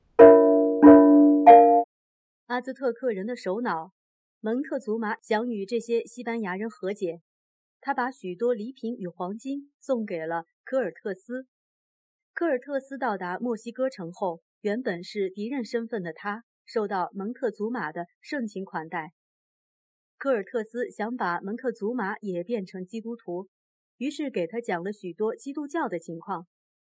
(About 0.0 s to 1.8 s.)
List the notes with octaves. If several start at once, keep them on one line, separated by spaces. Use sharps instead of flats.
D4 F4 A#4 C#5 E5
D4 F4 A#4 C#5 E5
A#4 D5 F5 A5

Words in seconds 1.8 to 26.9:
阿兹特克人的首脑蒙特祖玛想与这些西班牙人和解，他把许多礼品与黄金送给了。科尔特斯，科尔特斯到达墨西哥城后，原本是敌人身份的他，受到蒙特祖马的盛情款待。科尔特斯想把蒙特祖马也变成基督徒，于是给他讲了许多基督教的情况。